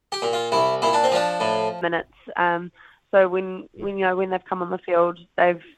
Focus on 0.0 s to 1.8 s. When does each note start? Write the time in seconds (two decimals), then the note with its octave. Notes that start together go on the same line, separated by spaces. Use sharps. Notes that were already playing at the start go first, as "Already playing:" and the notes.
0.12 G4
0.22 A#2
0.33 F4
0.52 C2 E4
0.82 A#2 E4
0.93 D4
1.04 C4
1.12 F3 D4
1.40 A2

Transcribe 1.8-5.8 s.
minutes. Um, so when when you know when they've come on the field, they've